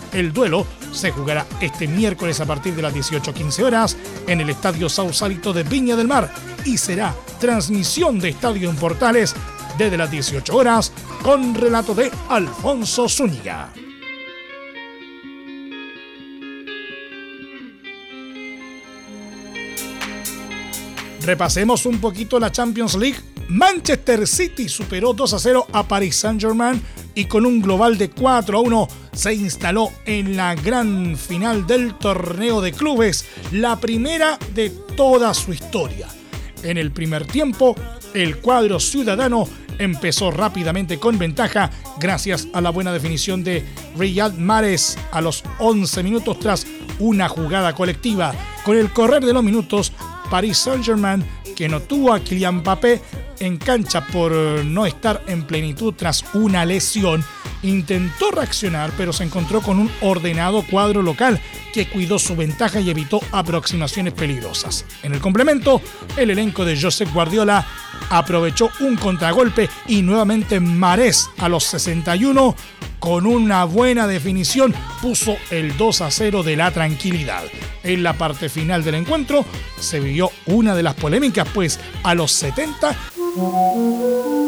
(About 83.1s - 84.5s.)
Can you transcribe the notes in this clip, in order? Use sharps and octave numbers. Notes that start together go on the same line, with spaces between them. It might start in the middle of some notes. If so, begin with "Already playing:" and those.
F4
F#3
F#5
A#3
B4
D4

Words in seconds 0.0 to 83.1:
El duelo se jugará este miércoles a partir de las 18.15 horas en el Estadio Sausalito de Viña del Mar y será transmisión de Estadio en Portales desde las 18 horas con relato de Alfonso Zúñiga. Repasemos un poquito la Champions League. Manchester City superó 2 a 0 a Paris Saint-Germain y con un global de 4 a 1 se instaló en la gran final del torneo de clubes, la primera de toda su historia. En el primer tiempo, el cuadro ciudadano empezó rápidamente con ventaja gracias a la buena definición de Riyad Mahrez a los 11 minutos tras una jugada colectiva. Con el correr de los minutos, Paris Saint-Germain, que no tuvo a Kylian Mbappé en cancha por no estar en plenitud tras una lesión, intentó reaccionar pero se encontró con un ordenado cuadro local que cuidó su ventaja y evitó aproximaciones peligrosas. En el complemento, el elenco de Josep Guardiola aprovechó un contragolpe y nuevamente Marés a los 61 con una buena definición puso el 2 a 0 de la tranquilidad. En la parte final del encuentro se vivió una de las polémicas, pues a los 70